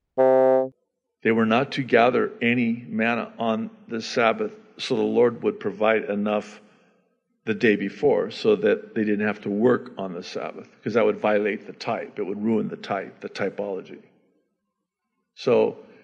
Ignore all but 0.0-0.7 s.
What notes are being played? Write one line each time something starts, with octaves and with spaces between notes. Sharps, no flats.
C3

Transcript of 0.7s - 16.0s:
they were not to gather any manna on the Sabbath so the Lord would provide enough the day before so that they didn't have to work on the Sabbath because that would violate the type. It would ruin the type, the typology. So